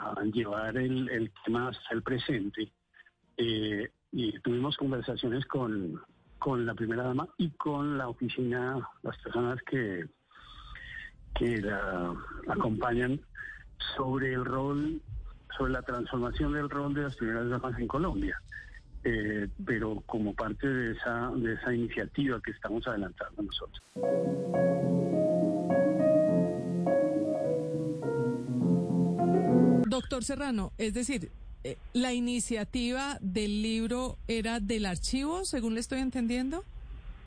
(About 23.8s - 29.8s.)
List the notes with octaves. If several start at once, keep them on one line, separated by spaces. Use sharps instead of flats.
F#2 B4
C#5
C#3 F3 B4
F#2
C#3 F3
F2 C#5
C#3 F3
F2
C#3 F3
G#2 D#5
F3
G#2
F3
F#2 C#5
D#3
F#2 D#5
D#3
F2
F3
F2
F3
G#2 C#5
D#3
G#2
D#5
D#3 C#5
D#2 B4
D#3
D#2
D#3
C#2 A#4
B2
C#2
B2
F2
F3
F2
F3
F2 F4
C#3 F3 F#4
F2 B3
C#3 F3